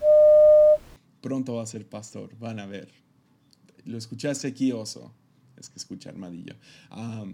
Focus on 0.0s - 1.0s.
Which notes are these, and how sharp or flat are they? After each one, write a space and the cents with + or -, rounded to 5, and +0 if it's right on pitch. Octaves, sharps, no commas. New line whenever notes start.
D#5 -45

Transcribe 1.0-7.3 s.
pronto va a ser pastor, van a ver. Lo escuchaste aquí, Oso, es que escucha Armadillo.